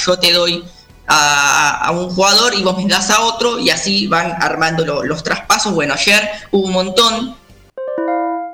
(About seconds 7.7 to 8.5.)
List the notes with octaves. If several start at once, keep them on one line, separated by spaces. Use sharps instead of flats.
C5
D5
E4
F5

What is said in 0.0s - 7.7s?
Yo te doy a, un jugador y vos me das a otro y así van armando lo- los traspasos. Bueno, ayer hubo un montón